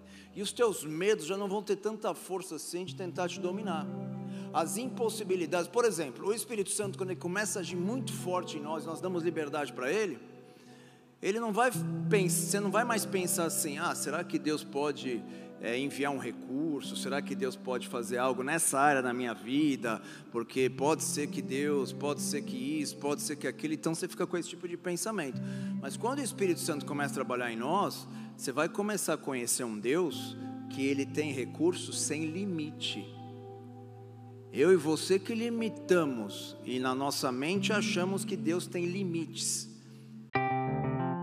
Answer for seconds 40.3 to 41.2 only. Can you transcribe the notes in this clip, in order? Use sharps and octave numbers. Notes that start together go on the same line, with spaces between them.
C3 G4
C3
D2
C3
F3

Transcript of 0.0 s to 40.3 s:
e os teus medos já não vão ter tanta força assim de tentar te dominar. As impossibilidades, por exemplo, o Espírito Santo, quando ele começa a agir muito forte em nós, nós damos liberdade para ele, ele não vai pensar, você não vai mais pensar assim, ah, será que Deus pode é, enviar um recurso? Será que Deus pode fazer algo nessa área da minha vida? Porque pode ser que Deus, pode ser que isso, pode ser que aquilo. Então você fica com esse tipo de pensamento. Mas quando o Espírito Santo começa a trabalhar em nós, você vai começar a conhecer um Deus que ele tem recursos sem limite. Eu e você que limitamos e na nossa mente achamos que Deus tem limites.